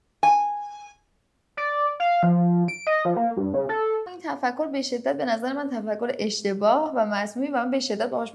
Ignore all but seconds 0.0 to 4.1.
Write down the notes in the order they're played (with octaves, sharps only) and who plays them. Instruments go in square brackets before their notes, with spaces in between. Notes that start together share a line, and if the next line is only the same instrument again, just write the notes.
[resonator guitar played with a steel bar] G#5
[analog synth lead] D5
F5
F3
D7
D#5
F3
A#3
G2
C#3
A4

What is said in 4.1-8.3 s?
این تفکر به شدت به نظر من تفکر اشتباه و مسمومی و من به شدت باهاش